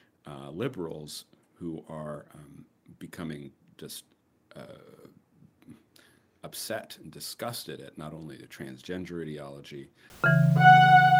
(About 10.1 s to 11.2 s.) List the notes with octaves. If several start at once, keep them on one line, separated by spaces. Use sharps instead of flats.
C#3 E3
F#5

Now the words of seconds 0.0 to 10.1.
uh, liberals who are um, becoming just uh, upset and disgusted at not only the transgender ideology,